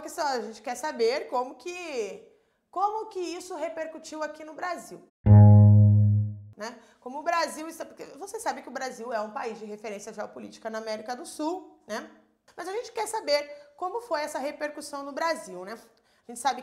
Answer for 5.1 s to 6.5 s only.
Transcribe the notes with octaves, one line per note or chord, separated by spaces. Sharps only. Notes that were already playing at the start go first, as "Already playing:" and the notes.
G#2